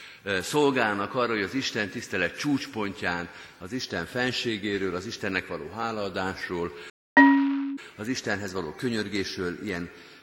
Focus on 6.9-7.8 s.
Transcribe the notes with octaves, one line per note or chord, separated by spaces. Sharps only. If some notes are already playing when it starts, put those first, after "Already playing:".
C#4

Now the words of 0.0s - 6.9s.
szolgálnak arra, hogy az Isten tisztelet csúcspontján, az Isten fenségéről, az Istennek való hálaadásról,